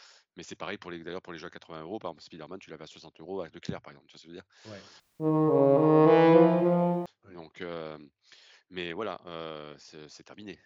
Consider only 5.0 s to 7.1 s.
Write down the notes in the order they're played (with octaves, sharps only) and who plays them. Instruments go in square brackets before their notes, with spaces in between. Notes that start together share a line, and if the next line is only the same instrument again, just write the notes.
[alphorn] D#3
C#3
D#3
E3
F3
F3